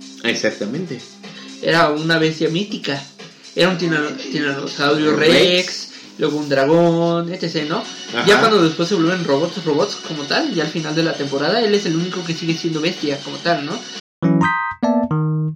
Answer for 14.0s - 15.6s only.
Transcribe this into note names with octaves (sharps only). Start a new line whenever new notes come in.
E3 F#3 C#4 E4
A#5 C6 D#6 G6 B6
A#3 B3 D5 E5 A5
D#3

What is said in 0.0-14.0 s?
Exactamente. era una bestia mítica, era un tirano- tiranosaurio Rex. rex, luego un dragón, etc., ¿no? Ajá. Ya cuando después se vuelven robots, robots como tal, ya al final de la temporada, él es el único que sigue siendo bestia como tal, ¿no?